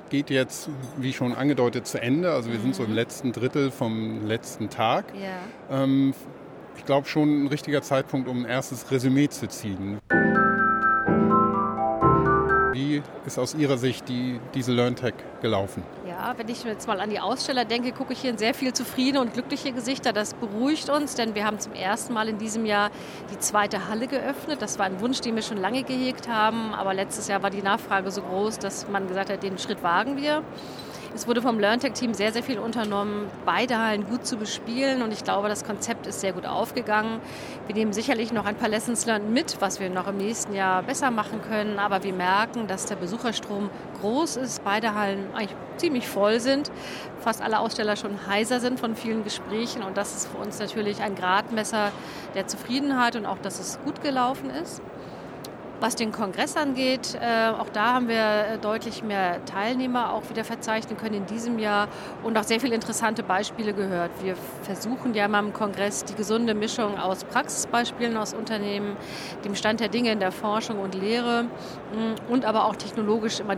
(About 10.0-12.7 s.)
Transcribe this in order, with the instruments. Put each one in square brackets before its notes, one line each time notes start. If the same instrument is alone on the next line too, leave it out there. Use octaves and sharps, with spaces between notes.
[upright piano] A2 E3 G3 C4 [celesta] F#6 A6
[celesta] E6 G6
E6 G6
E6 G6
[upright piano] A2 E3 G3 B3
[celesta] C6 E6
B5 D6
E5 G5
[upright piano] D2 C3 E3 [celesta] C6 E6
[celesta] D6 F#6
E6 G6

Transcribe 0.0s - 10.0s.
geht jetzt, wie schon angedeutet, zu Ende. Also wir mhm. sind so im mhm. letzten Drittel vom letzten Tag. Ja. Ähm, ich glaube schon ein richtiger Zeitpunkt, um ein erstes Resümee zu ziehen.